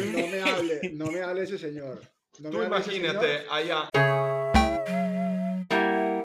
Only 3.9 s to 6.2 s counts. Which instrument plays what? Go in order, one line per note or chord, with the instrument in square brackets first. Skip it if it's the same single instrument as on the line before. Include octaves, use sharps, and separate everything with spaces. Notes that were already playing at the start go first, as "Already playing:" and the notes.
[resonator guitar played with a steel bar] C#3 G#4 C#5 [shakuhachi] E5
[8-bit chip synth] C2 A3 G5 [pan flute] E4
[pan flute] F#3
[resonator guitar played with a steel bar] G3 A#3 E4 [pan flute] F#5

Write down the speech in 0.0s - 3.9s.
No me, hable, no me hable ese señor. No Tú imagínate allá.